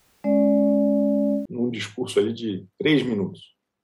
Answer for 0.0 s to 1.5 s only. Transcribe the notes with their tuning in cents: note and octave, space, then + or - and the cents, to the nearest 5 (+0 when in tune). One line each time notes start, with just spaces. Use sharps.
G#3 +20 C#4 +0 D5 -15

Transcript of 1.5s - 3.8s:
num discurso ali de três minutos.